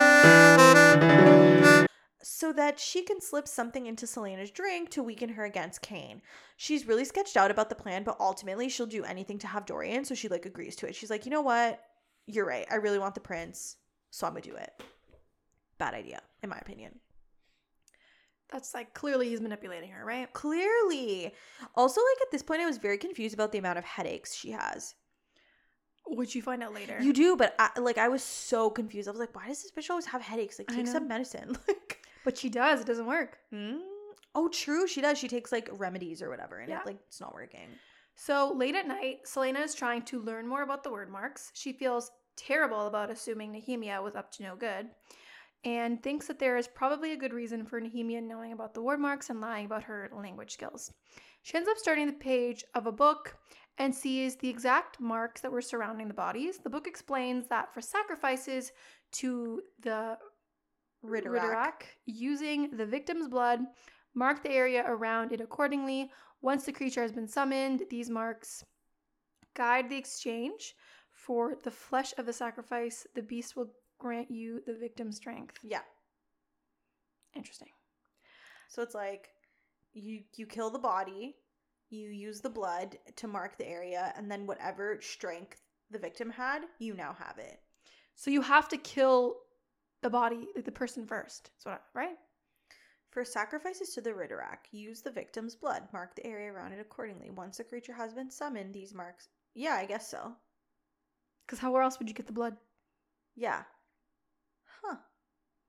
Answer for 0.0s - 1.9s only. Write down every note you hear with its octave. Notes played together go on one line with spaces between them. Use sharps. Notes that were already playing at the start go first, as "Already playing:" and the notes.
Already playing: C4 D4
E3
C4
D4
D3
E3
D3
F#3
D4
D4